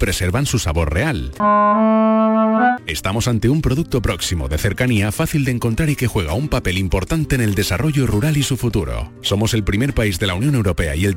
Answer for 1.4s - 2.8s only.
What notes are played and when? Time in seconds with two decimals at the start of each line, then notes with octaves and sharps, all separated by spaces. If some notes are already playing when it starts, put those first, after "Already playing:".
Already playing: G#3
1.73 A3
2.58 B3